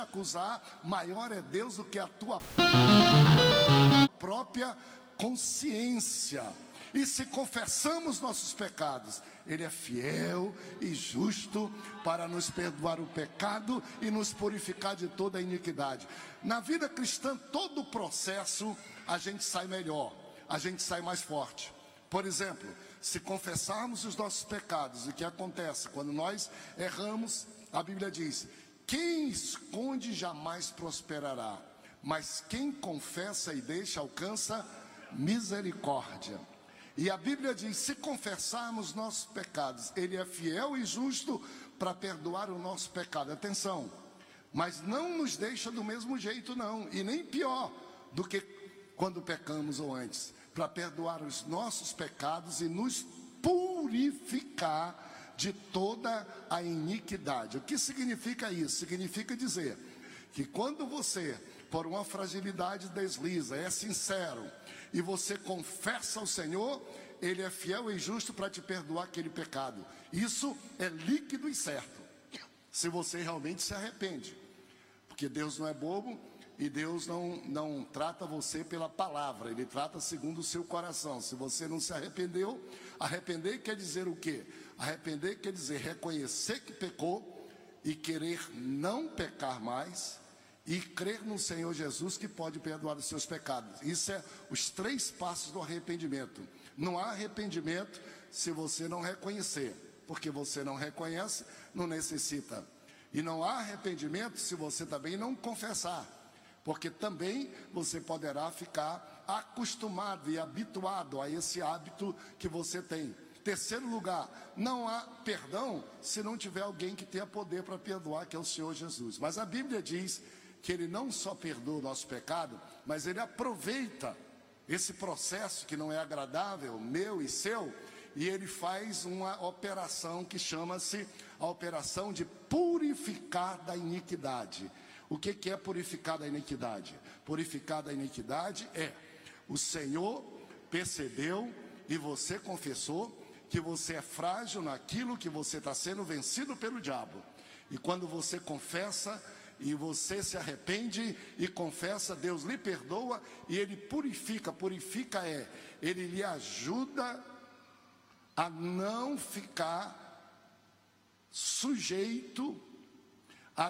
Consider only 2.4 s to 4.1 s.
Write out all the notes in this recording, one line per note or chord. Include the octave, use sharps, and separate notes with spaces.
F4
B2
G#3
F4
D3
D#2
B4
D5
C#3
C#4